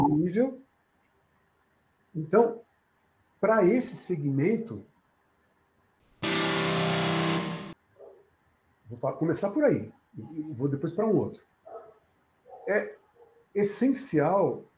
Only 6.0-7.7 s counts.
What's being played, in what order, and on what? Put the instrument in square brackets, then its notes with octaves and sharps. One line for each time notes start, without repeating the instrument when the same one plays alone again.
[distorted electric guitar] E3 G3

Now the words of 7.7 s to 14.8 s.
vou começar por aí, vou depois para um outro. É essencial